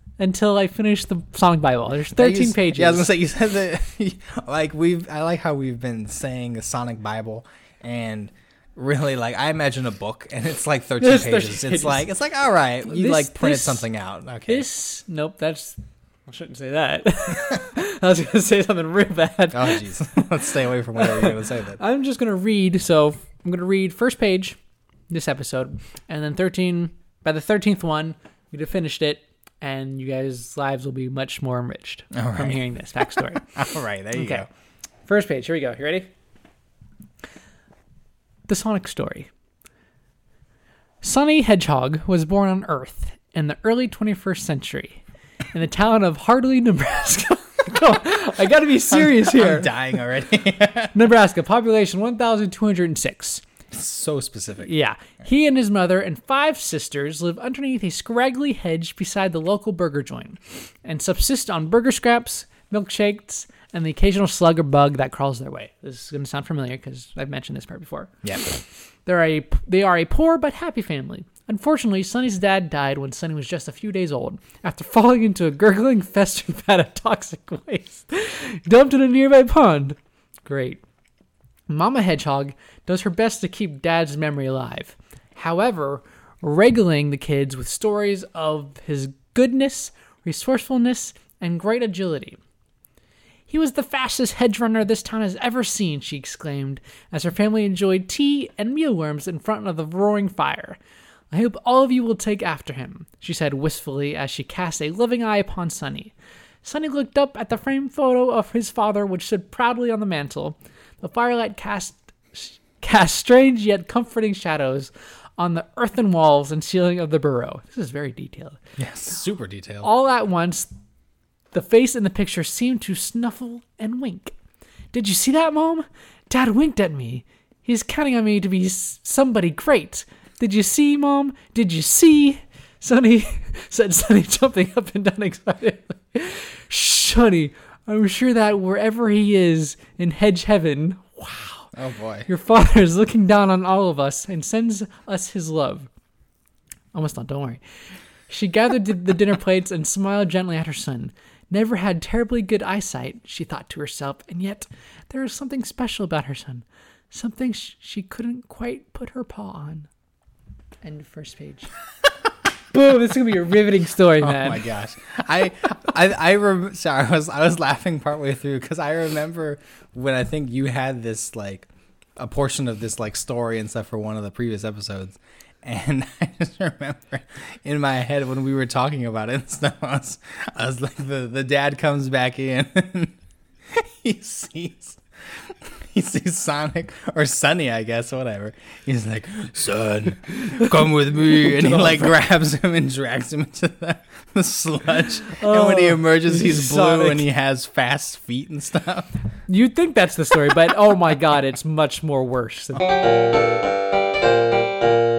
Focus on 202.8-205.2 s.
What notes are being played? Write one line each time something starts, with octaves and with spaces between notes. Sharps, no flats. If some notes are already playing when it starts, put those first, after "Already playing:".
Already playing: F#3
G4
A#2
G2 A4
G2
G3
D5
A#2 C5
G3
A#2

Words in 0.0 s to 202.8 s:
until I finish the Sonic Bible. There's 13 You- pages. Yeah, I was gonna say you said that. like we've, I like how we've been saying the Sonic Bible, and really like I imagine a book, and it's like thirteen It's 13 pages. It's pages. like it's like all right, you This- like printed this- something out. Okay. This nope, that's I shouldn't say that. I was gonna say something real bad. Oh jeez, let's stay away from whatever you're gonna say. that. I'm just gonna read. So I'm gonna read first page this episode, and then 13. By the 13th one, we'd have finished it, and you guys' lives will be much more enriched All from right. hearing this backstory. All right, there you okay, go. first page. Here we go. You ready? The Sonic story. Sonny Hedgehog was born on Earth in the early 21st century in the town of Hardly, Nebraska. I got to be serious here. I'm dying already. Nebraska, population 1,206. So specific. Yeah. He and his mother and five sisters live underneath a scraggly hedge beside the local burger joint and subsist on burger scraps, milkshakes, and the occasional slug or bug that crawls their way. This is going to sound familiar because I've mentioned this part before. Yeah. They're a, they are a poor but happy family. Unfortunately, Sonny's dad died when Sonny was just a few days old after falling into a gurgling, festering vat of toxic waste dumped in a nearby pond. Great. Mama Hedgehog does her best to keep Dad's memory alive. However, regaling the kids with stories of his goodness, resourcefulness, and great agility. He was the fastest hedge runner this town has ever seen, she exclaimed, as her family enjoyed tea and mealworms in front of the roaring fire. I hope all of you will take after him, she said wistfully as she cast a loving eye upon Sonny. Sonny looked up at the framed photo of his father, which stood proudly on the mantel. The firelight cast cast strange yet comforting shadows on the earthen walls and ceiling of the burrow. This is very detailed. Yes. Super detailed. All at once, the face in the picture seemed to snuffle and wink. Did you see that, Mom? Dad winked at me. He's counting on me to be somebody great. Did you see, Mom? Did you see? Sonny said Sonny jumping up and down excitedly. Sonny, I'm sure that wherever he is in Hedge Heaven, wow, oh boy. your father is looking down on all of us and sends us his love. Almost not, don't worry. She gathered the- dinner plates and smiled gently at her son. Never had terribly good eyesight, she thought to herself, and yet there was something special about her son. Something sh- she couldn't quite put her paw on. End of first page. Boom! This is gonna be a riveting story, oh man. Oh my gosh, I, I, I rem- sorry, I was, I was laughing partway through because I remember when I think you had this like a portion of this like story and stuff for one of the previous episodes, and I just remember in my head when we were talking about it and stuff, I was, I was like, the the dad comes back in, and he sees. He sees Sonic or Sunny, I guess, whatever. He's like, "Son, come with me," and he like grabs him and drags him into the, the sludge. and when he Oh, emerges, he's blue and he has fast feet and stuff. You'd think that's the story, but oh my god, it's much more worse than oh,